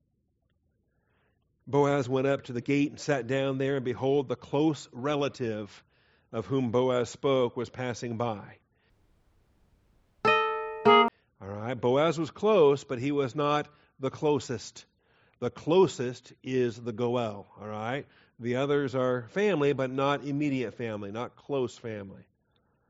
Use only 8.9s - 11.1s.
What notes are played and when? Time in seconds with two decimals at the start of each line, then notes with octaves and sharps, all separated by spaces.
10.25 A4 D#5
10.85 A#3 G#4